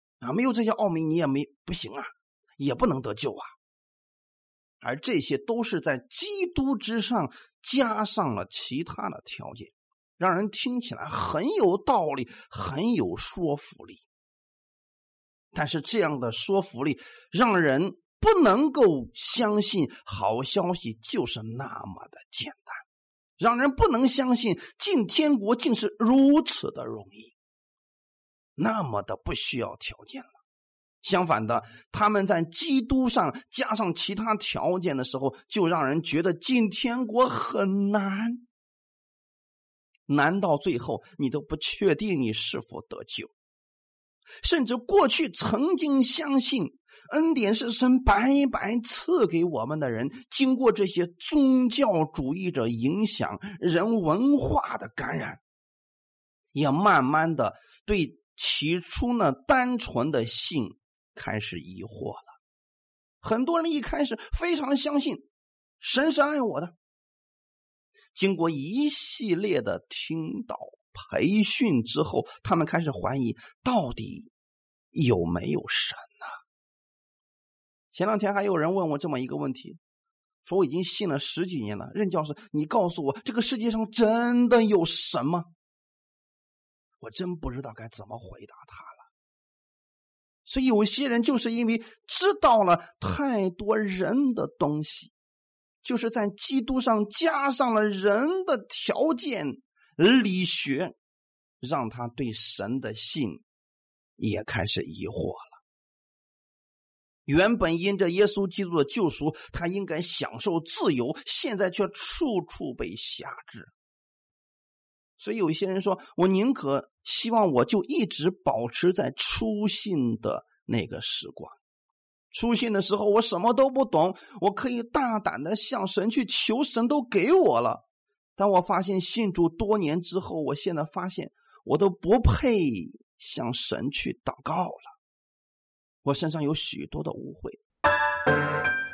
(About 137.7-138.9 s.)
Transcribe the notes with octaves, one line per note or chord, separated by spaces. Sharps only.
D5 A5 B5 E6 F#6 G#6
F#1 D3 C5 G6
G6 D7